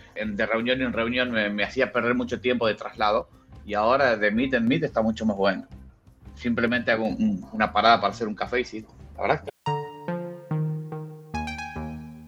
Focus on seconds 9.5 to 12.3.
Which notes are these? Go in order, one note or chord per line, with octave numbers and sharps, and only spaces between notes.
D3 A#5
F3
D#3
D#3
D#2 G#5
G5
G#5
D#2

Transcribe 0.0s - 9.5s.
en- de reunión en reunión me, me hacía perder mucho tiempo de traslado y ahora de meet en meet está mucho más bueno. Simplemente hago un- un- una parada para hacer un café y sí, la verdad que